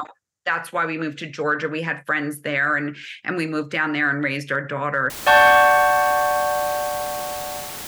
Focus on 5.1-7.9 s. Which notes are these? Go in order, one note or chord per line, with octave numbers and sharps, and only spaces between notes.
D5 F#5 A5 C#6 G6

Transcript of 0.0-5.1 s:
Yeah that's why we moved to Georgia. We had friends there and and we moved down there and raised our daughter.